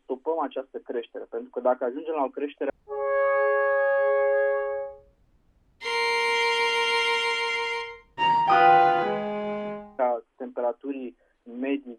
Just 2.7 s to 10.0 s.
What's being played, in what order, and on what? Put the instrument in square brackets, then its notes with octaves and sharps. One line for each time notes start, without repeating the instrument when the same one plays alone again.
[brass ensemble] G#4 C#5
[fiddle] A#4 C6
[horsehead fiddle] A#5
[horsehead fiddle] F4 B4 [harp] G5 D#6 F#6
[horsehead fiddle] G#3